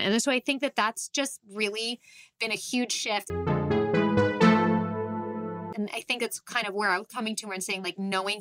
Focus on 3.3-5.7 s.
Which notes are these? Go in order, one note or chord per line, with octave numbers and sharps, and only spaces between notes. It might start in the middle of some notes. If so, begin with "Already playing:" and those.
Already playing: F2 G#4
D3 F3 G#3 A4
A2 G#4
E3 G#3 B4
G#2 B4
F3 A3 A4